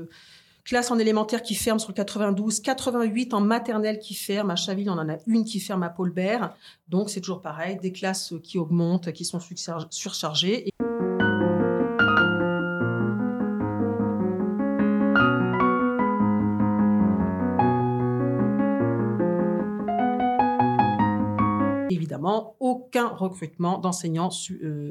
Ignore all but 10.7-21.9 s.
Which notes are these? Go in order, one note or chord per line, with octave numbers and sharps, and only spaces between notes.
A#3
F#3
G#2 F#6
F3
A#3
A#3
G#2 F6
D#6
F3 F6
F3
F3
A#2
G#3
B3
G#3
G#2
A#3
G#2
F#3
G#3
C#4
G#3
C#4
F6
B2 D#6
F#3
B5
B3 C#6
B3
G#3 B5
G#2
G#2
G#2
G#3
F#2
F#2
B3
B2 G#5
B2
B2
C#4
G#3
C#4
A#2
G#3
F3
G#3
G#3
G#3
F5
B3 F#5
B3 F#5
B3 G#5
B2 G#5
G#2 G#5
G#2 A#5
G#2
G#2 C#6
C#4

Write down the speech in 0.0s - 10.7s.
classes en élémentaire qui ferment sur le 92, 88 en maternelle qui ferment. À Chaville, on en a une qui ferme à Paulbert. Donc, c'est toujours pareil, des classes qui augmentent, qui sont surchargées.